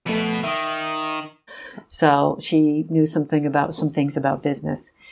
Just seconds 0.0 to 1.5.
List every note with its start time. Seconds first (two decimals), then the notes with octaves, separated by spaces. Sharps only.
0.06 B2 F3 A3 B3
0.44 D#3 E5 D#6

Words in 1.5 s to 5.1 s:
so she knew something about some things about business.